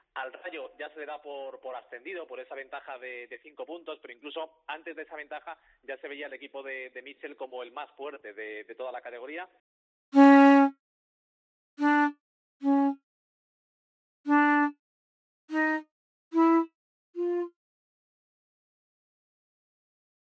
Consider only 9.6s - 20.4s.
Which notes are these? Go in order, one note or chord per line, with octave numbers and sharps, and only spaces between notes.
C#4
D4
C#4
D4
D#4
E4
F4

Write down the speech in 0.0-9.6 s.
Al Rayo ya se le da por, por ascendido, por esa ventaja de, cinco puntos, pero incluso antes de esa ventaja ya se veía el equipo de, de Mitchell como el más fuerte de, de, toda la categoría.